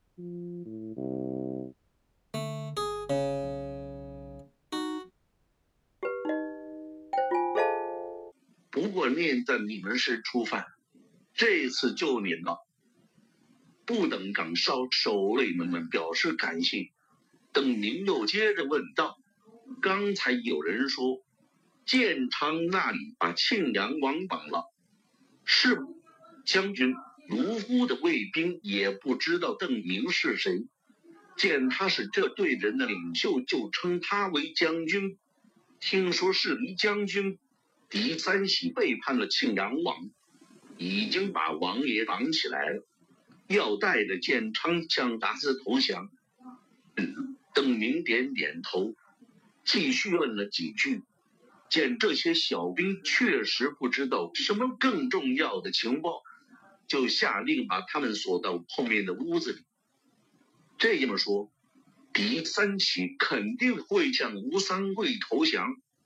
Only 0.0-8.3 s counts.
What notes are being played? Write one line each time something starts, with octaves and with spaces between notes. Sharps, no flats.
F3
A2
C2
D3 A3
G1 G#4
C#3
B1
D#4 F#4
G4 B4
D#4 D#5
C5 G5
F4 G#5
G#4 A4 C5 D#5 F5 A5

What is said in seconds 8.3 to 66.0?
不过念在你们是初犯，这次就免了。”不等岗哨守卫们们表示感谢，邓明又接着问道：“刚才有人说，建昌那里把庆阳王绑了，是将军。”卢沽的卫兵也不知道邓明是谁，见他是这队人的领袖，就称他为将军。听说是离将军狄三喜背叛了庆阳王，已经把王爷绑起来了。要带着建昌向达斯投降。邓明点点头，继续问了几句。见这些小兵确实不知道什么更重要的情报，就下令把他们锁到后面的屋子里。这么说，狄三起肯定会向吴三桂投降。